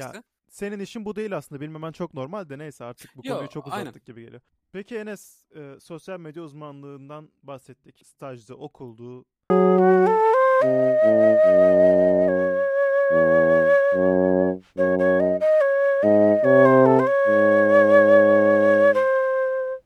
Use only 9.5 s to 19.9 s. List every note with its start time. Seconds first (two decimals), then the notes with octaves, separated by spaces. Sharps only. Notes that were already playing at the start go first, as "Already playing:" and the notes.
Already playing: F#3 G#4
9.78 F#4
10.07 A4
10.34 C5
10.62 C3 D#5
11.03 A2
11.45 F#2
12.28 C#5
13.12 E2
13.94 F#2
14.78 F#2 C#5
14.99 C#5
15.20 D#5
15.40 D#5
15.61 C#5
16.03 G#2 D#5
16.44 C3 C#5
16.65 C5
16.86 A4
16.99 C5
17.07 C#5
17.27 G#2
18.94 C5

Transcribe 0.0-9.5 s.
ya senin işin bu değil aslında. Bilmemen çok normal de neyse artık bu Yo, konuyu çok aynen. uzattık gibi geliyor. Peki Enes e, sosyal medya uzmanlığından bahsettik. Stajda, okuldu